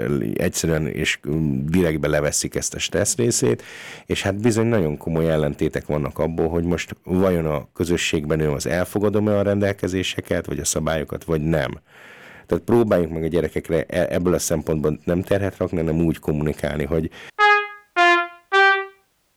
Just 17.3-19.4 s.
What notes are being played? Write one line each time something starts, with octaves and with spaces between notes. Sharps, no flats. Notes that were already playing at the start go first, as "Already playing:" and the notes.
G#4
F4
G4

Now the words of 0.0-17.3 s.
egyszerűen és direktbe leveszik ezt a stressz részét, és hát bizony nagyon komoly ellentétek vannak abból, hogy most vajon a közösségben ő az elfogadom-e a rendelkezéseket, vagy a szabályokat, vagy nem. Tehát próbáljunk meg a gyerekekre e- ebből a szempontból nem terhet rakni, hanem úgy kommunikálni, hogy